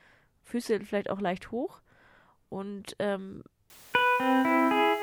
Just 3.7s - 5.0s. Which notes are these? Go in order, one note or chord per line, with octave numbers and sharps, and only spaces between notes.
B4
C4
E4
G#4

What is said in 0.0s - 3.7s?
Füße vielleicht auch leicht hoch. Und ähm,